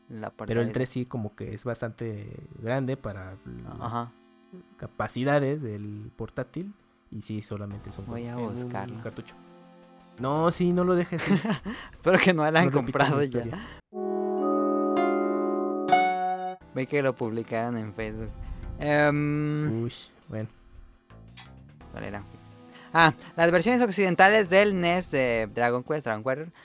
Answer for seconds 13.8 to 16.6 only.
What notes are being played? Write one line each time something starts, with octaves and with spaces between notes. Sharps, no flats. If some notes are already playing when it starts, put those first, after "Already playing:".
G#3 E4 F#4
D4 C#5 D#6
F4
F#3 F#5